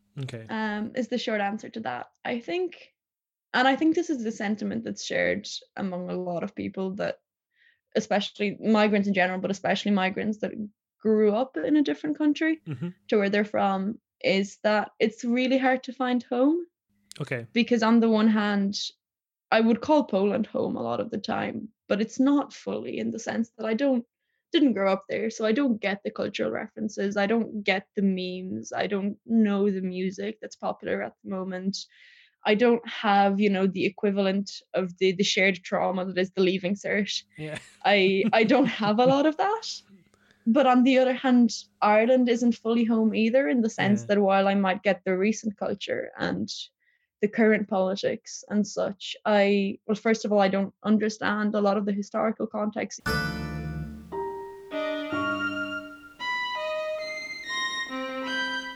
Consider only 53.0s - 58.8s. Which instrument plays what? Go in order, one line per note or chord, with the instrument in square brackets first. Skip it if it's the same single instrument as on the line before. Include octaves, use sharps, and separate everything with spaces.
[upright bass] D2 [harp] D#3 F3 D#4 [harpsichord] D4 A4 B4 [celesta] F#6
[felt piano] G4 A#5
[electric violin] D4 [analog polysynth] D#5
[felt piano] G2 C#6 [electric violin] F6
[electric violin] B5
D#5
C7
C6 A#6
C4
B5 G6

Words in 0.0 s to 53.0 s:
Okay. Um, is the short answer to that. I think, and I think this is the sentiment that's shared among a lot of people that, especially migrants in general, but especially migrants that grew up in a different country Mhm. to where they're from, is that it's really hard to find home. Okay. because on the one hand i would call poland home a lot of the time but it's not fully in the sense that i don't didn't grow up there so i don't get the cultural references i don't get the memes i don't know the music that's popular at the moment i don't have you know the equivalent of the the shared trauma that is the leaving cert Yeah. I I don't have a lot of that. But on the other hand, Ireland isn't fully home either in the sense Yeah. that while I might get the recent culture and the current politics and such, I well, first of all, I don't understand a lot of the historical context.